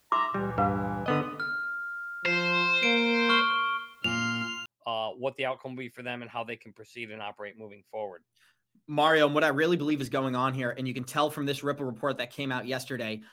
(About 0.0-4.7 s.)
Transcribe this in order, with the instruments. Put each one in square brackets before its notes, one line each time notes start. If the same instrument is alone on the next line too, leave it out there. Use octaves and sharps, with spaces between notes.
[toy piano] D#4 C6 D6 [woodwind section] E5 A#5
[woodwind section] C#2 A#2 E3 [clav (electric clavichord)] G3
[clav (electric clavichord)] G2 [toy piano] B4 F5
[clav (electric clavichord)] D3 B3 D#5 [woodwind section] D#6
[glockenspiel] F6
[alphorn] F3 [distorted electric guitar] C5
[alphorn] A#3 [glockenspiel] D7
[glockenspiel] C#6 F6 G7
[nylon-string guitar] A#2 [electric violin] C6 F6 [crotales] F7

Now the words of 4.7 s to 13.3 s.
uh, what the outcome will be for them and how they can proceed and operate moving forward. Mario, and what I really believe is going on here, and you can tell from this Ripple report that came out yesterday.